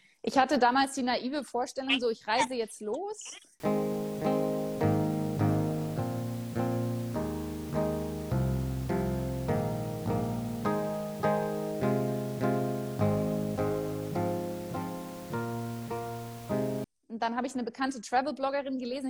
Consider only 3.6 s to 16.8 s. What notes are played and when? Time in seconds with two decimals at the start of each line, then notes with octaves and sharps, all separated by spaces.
3.63 D#3 G#3 C4
4.22 D#3 G#3 C4
4.81 G#1 G#2 D#3 A#3
5.39 G#1 G#2 D#3 A#3
5.97 A#2 F3 C4
6.56 A#2 F3 C4
7.14 D#2 D#3 G#3 D#4
7.73 D#2 D#3 G#3 D#4
8.31 C2 C3 F3
8.89 C2 C3 F3
9.48 A#1 G#2 D#3 A#3
10.06 A#1 G#2 D#3 A#3
10.65 D#3 G#3 D#4 G#4 C5
11.23 D#3 G#3 D#4 G#4 C5
11.81 C3 G#3 F4
12.41 C3 G#3 F4
12.99 G#1 G#2 G#3 C4
13.58 G#1 G#2 G#3 C4
14.15 G#2 F3 C4 F4
14.74 G#2 F3 C4 F4
15.32 A#2 A#3 F4 A#4
15.90 A#2 A#3 F4 A#4
16.49 C3 G#3 D#4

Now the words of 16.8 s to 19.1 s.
Und dann habe ich eine bekannte Travel-Bloggerin gelesen.